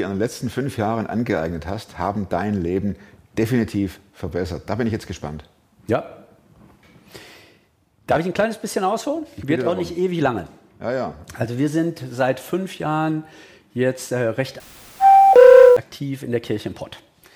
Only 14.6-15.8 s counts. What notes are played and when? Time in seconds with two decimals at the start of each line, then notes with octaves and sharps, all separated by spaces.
15.01 G5
15.36 B4 C5